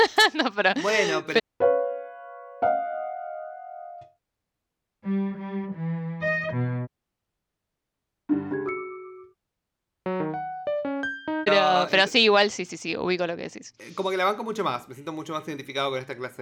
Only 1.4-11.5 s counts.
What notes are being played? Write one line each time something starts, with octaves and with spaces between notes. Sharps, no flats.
B4 C#5 F5
D#5 F5 F#5
G3
G3
E3
D#5
B2
G2 D3 G3
C#2 D4 G4 G#6
F#4 D6 E6 C#7
F#3
D#3
F#5
D5
C#4
G6
D#4